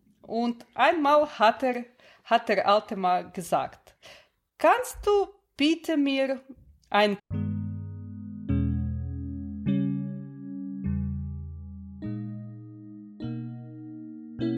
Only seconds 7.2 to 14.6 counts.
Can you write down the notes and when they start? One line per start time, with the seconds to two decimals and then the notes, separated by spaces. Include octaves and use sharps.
7.31 G2 D#3 G#3 B3
8.49 E2 B2 G#3 C#4
9.66 C#3 G3 C#4
10.84 E2 C#3 G3
12.02 A#2 G#3 D#4
13.20 B2 A#3 D#4
14.39 B2 A#3 C#4 E4